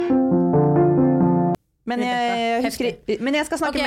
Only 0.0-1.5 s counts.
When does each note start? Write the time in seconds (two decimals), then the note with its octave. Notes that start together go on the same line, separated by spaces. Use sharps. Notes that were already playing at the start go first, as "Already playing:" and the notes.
Already playing: F4
0.10 C4
0.31 F3
0.53 D3
0.76 F4
0.97 C4
1.20 F3